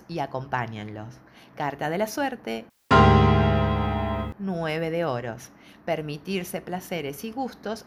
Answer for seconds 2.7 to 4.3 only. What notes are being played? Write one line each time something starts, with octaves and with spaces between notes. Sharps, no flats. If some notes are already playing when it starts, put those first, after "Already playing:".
D2 G#2 A#3 G4 F6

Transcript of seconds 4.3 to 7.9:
9 de oros. Permitirse placeres y gustos